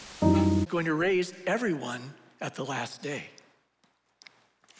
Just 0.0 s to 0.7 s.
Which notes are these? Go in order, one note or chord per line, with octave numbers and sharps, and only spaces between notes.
F#2 E3 G3 D#4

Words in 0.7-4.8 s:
going to raise everyone at the last day.